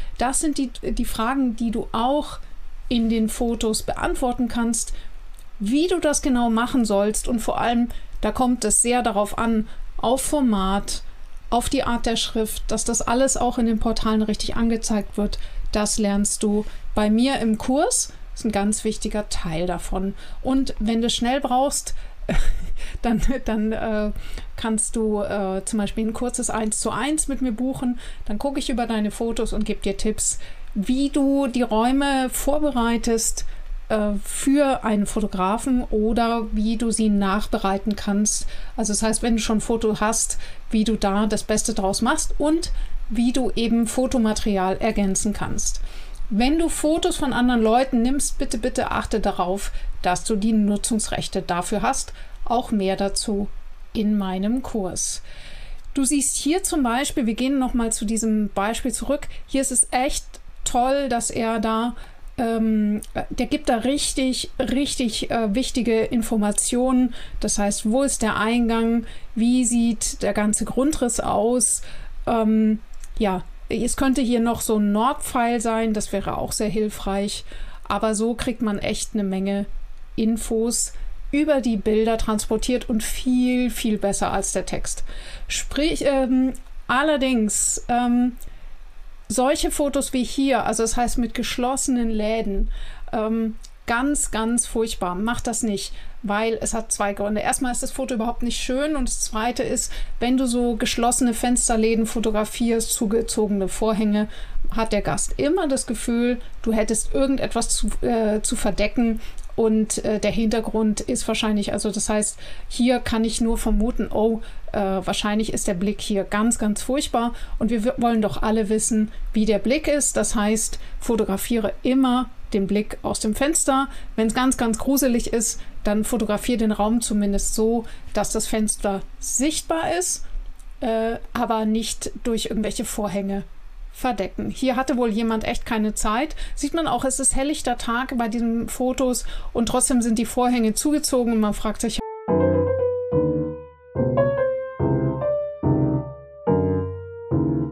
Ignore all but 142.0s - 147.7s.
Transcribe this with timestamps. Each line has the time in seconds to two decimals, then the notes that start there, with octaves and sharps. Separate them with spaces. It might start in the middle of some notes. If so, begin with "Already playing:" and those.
Already playing: A4
142.28 F#2 D#3 B4
142.40 C5
142.53 B4
142.67 C5
142.79 B4
143.12 D#2 D3 B4
143.95 C#2 B2 C5
144.17 C#5
144.37 C5
144.80 C#2 C3 E3
145.21 D5
145.63 C#2 C3 D#3
146.47 F#2 D3 A#4
147.31 D#2 C#3 E3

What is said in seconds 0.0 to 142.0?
Das sind die, die Fragen, die du auch in den Fotos beantworten kannst, wie du das genau machen sollst. Und vor allem, da kommt es sehr darauf an, auf Format, auf die Art der Schrift, dass das alles auch in den Portalen richtig angezeigt wird. Das lernst du bei mir im Kurs. Das ist ein ganz wichtiger Teil davon. Und wenn du schnell brauchst, dann, dann äh, kannst du äh, zum Beispiel ein kurzes 1 zu 1 mit mir buchen. Dann gucke ich über deine Fotos und gebe dir Tipps, wie du die Räume vorbereitest äh, für einen Fotografen oder wie du sie nachbereiten kannst. Also das heißt, wenn du schon ein Foto hast, wie du da das Beste draus machst und wie du eben Fotomaterial ergänzen kannst. Wenn du Fotos von anderen Leuten nimmst, bitte, bitte achte darauf, dass du die Nutzungsrechte dafür hast. Auch mehr dazu in meinem Kurs. Du siehst hier zum Beispiel, wir gehen nochmal zu diesem Beispiel zurück. Hier ist es echt toll, dass er da, ähm, der gibt da richtig, richtig äh, wichtige Informationen. Das heißt, wo ist der Eingang? Wie sieht der ganze Grundriss aus? Ähm, ja, es könnte hier noch so ein Nordpfeil sein, das wäre auch sehr hilfreich. Aber so kriegt man echt eine Menge Infos über die Bilder transportiert und viel, viel besser als der Text. Sprich, ähm, allerdings, ähm, solche Fotos wie hier, also das heißt mit geschlossenen Läden, ähm, ganz, ganz furchtbar. Macht das nicht, weil es hat zwei Gründe. Erstmal ist das Foto überhaupt nicht schön und das zweite ist, wenn du so geschlossene Fensterläden fotografierst, zugezogene Vorhänge, hat der Gast immer das Gefühl, du hättest irgendetwas zu, äh, zu verdecken und äh, der Hintergrund ist wahrscheinlich, also das heißt, hier kann ich nur vermuten, oh, äh, wahrscheinlich ist der Blick hier ganz, ganz furchtbar. Und wir wollen doch alle wissen, wie der Blick ist. Das heißt, fotografiere immer den Blick aus dem Fenster. Wenn es ganz, ganz gruselig ist, dann fotografiere den Raum zumindest so, dass das Fenster sichtbar ist, äh, aber nicht durch irgendwelche Vorhänge verdecken. Hier hatte wohl jemand echt keine Zeit. Sieht man auch, es ist helllichter Tag bei diesen Fotos und trotzdem sind die Vorhänge zugezogen und man fragt sich